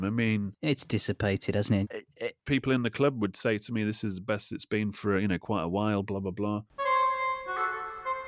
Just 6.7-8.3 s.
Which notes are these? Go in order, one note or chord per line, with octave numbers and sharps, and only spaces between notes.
C#5
C5
F#4
A4
C5